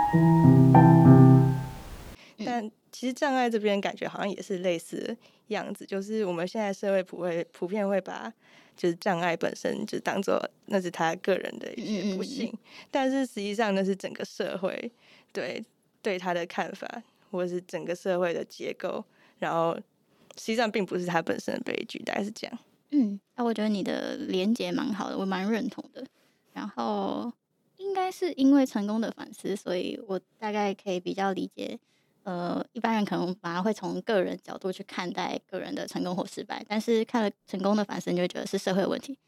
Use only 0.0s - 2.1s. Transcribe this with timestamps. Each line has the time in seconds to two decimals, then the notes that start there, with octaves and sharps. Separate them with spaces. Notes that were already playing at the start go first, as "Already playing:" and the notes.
Already playing: G#5 A#5
0.13 E3
0.44 C3
0.74 E3 G5 A5
1.05 C3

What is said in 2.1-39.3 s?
嗯、但其实障碍这边感觉好像也是类似的样子，就是我们现在社会普会普遍会把就是障碍本身就当做那是他个人的一些不幸，但是实际上那是整个社会对对他的看法，或者是整个社会的结构，然后实际上并不是他本身的悲剧，大概是这样。嗯，那我觉得你的连结蛮好的，我蛮认同的。然后应该是因为成功的反思，所以我大概可以比较理解。呃，一般人可能反而会从个人角度去看待个人的成功或失败，但是看了成功的反思，你就觉得是社会问题。